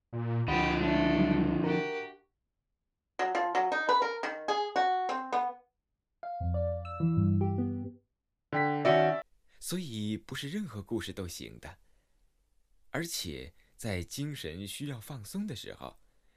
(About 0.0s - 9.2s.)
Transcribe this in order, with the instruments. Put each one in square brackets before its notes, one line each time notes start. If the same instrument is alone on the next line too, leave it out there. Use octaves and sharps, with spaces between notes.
[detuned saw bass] A#2
[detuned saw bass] C#2 [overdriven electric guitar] D3 F3 [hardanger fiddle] G4 [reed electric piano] D#5 F#5 B5
[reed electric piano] G#3 C#4 [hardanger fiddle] A3 D4
[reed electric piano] F#3 G3 D#4
[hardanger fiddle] F#4 G4 [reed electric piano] A#4
[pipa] F#3
F3
F#3
D#4
B4
A#4
D#3
G#4
F#4
C4
B3
[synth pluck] F5
F2
D5
E6
E3
G2
G4
B3
[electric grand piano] D3 G5 B6
[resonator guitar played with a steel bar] D#3 C#4 F#4 [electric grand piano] D5 E5 E6